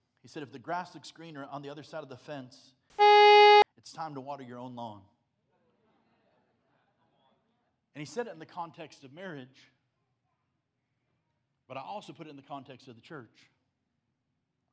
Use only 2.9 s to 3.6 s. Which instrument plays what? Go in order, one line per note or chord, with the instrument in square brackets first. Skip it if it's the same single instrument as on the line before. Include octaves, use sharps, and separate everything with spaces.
[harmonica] G#4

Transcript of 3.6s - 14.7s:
it's time to water your own lawn. And he said it in the context of marriage, but I also put it in the context of the church.